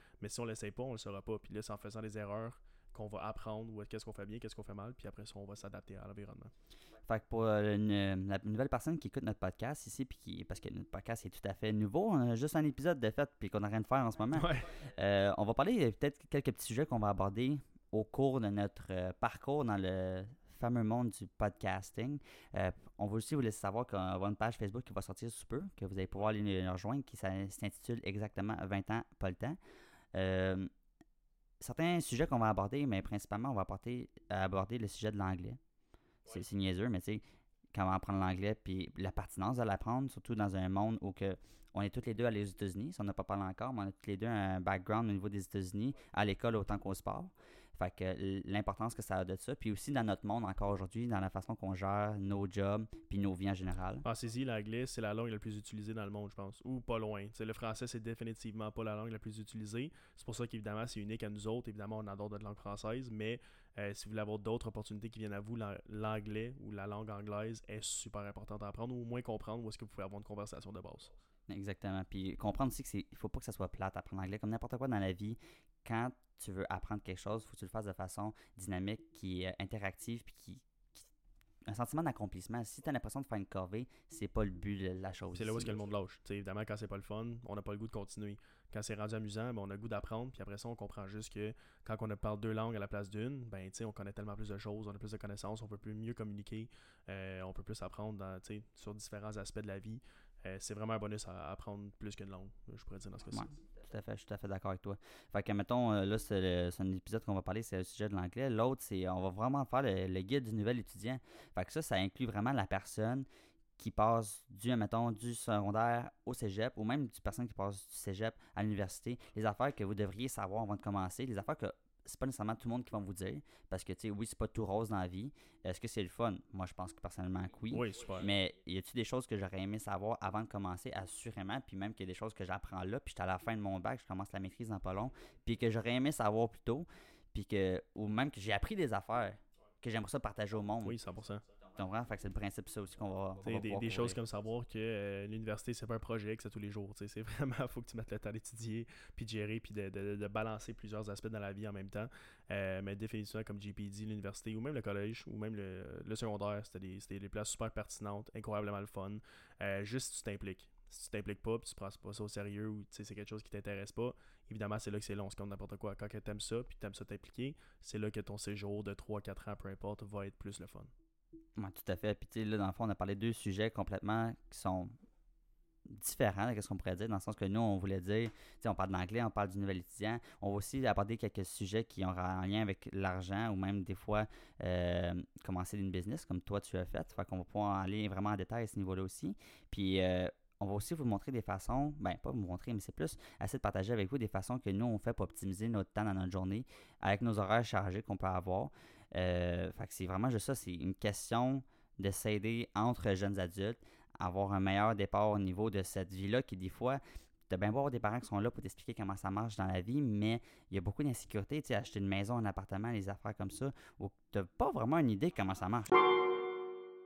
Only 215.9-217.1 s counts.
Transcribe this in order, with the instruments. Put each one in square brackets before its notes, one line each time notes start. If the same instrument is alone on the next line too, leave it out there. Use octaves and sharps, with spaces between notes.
[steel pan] F#4 A#4 C6 D6